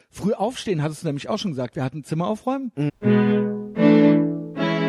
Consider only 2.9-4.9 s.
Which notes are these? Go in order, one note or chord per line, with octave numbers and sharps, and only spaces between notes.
B2 G#3 B3
E3 A3 D4
E3 G#3 C#4 E4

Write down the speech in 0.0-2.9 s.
Früh aufstehen, hattest du nämlich auch schon gesagt. Wir hatten Zimmer aufräumen,